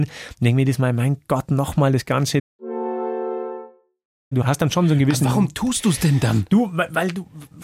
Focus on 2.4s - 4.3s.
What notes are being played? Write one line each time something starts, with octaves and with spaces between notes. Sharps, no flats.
A#3 F#4 A4 C5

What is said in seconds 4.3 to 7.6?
Du hast dann schon so einen gewissen. Aber warum tust du es denn dann? Du, weil, weil du,